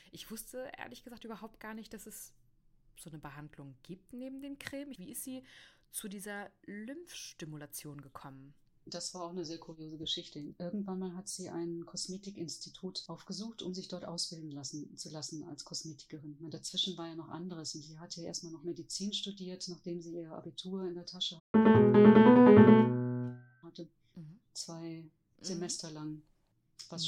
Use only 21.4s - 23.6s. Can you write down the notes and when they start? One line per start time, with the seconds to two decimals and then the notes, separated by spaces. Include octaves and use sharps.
21.54 A3
21.65 A3
21.74 B2 G#3
21.94 G#3
22.05 A3
22.15 A3
22.26 B3
22.36 B3
22.46 G#3
22.56 B2 A3
22.67 A3